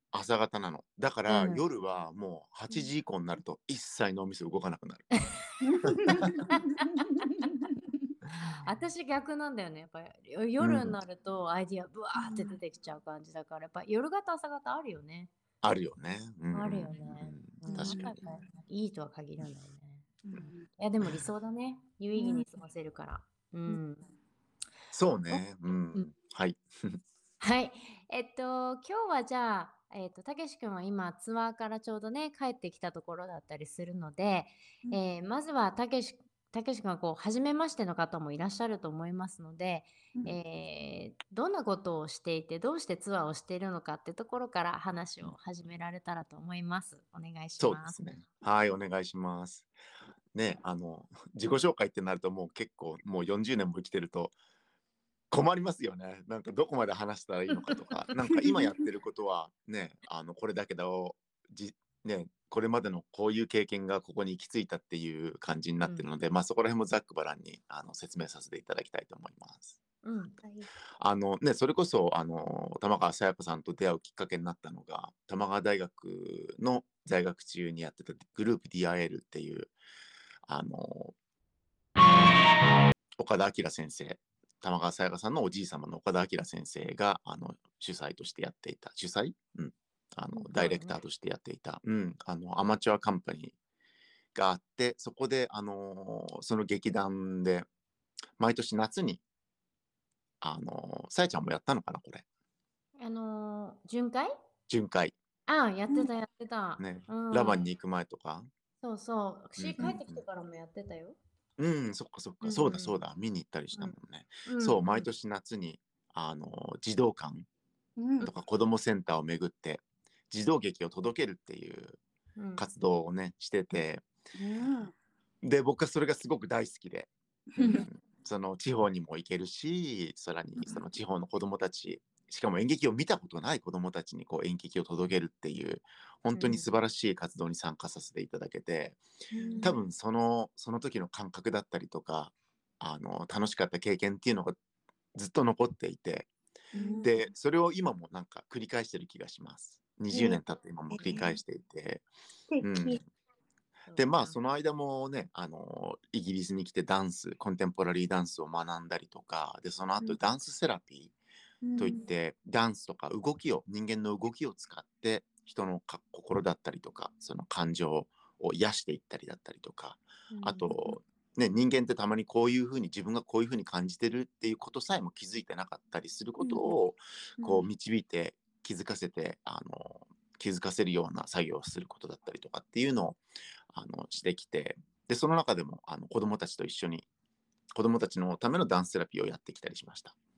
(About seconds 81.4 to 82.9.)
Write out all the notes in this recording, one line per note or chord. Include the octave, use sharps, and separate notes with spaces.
C2 F3 C#6
D#4 E4
A#5
C#2